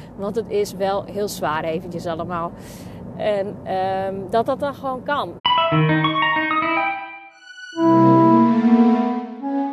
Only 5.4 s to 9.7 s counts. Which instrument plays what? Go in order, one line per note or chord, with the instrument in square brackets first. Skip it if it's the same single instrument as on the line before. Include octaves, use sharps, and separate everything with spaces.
[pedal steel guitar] B5
E5
D#3
D#4
C#6
A#5
D#4
D#6
E4
G5
[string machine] F#6
[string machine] C3 G3 A#3 [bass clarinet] E4
[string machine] A3 A#3
[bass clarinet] B3
[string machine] B3 [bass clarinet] C#4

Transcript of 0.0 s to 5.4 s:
Want het is wel heel zwaar eventjes allemaal. En um, dat dat dan gewoon kan.